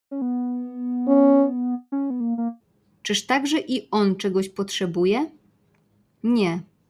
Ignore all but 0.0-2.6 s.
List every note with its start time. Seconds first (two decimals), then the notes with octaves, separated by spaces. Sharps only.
0.11 C#4
0.22 B3
1.07 C#4
1.92 C#4
2.10 B3
2.20 A#3
2.38 A#3